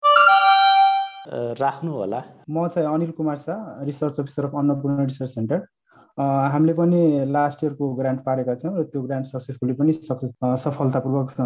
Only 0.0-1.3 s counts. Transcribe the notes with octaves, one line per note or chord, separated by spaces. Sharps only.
D5
F6
G5
G5